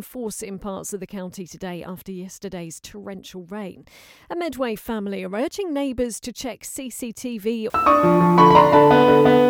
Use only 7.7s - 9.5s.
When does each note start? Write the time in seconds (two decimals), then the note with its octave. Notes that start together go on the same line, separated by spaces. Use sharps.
7.74 E6
7.86 D4 C#6 D#6
8.03 F3
8.20 F3
8.38 D3 B5 C#6
8.51 B5
8.55 D4 A#5 C6
8.72 D3 A5 B5
8.91 B3
9.08 D3
9.25 B3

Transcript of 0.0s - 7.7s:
force in parts of the county today after yesterday's torrential rain. A Medway family are urging neighbours to check CCTV